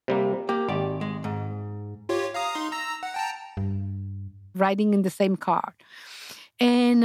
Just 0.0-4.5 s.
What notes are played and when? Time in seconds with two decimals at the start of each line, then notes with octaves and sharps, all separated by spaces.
0.08 C3 G3 A#3
0.49 A#3 G4
0.69 G#1 G4 D5
1.01 G#3
1.24 G#2
2.09 F4 G4 C#5
2.34 F5 A#5 D#6
2.55 D#4 C6
2.71 A#5 E6 A#6
3.03 F#5
3.14 G5 A5 A#5
3.57 G2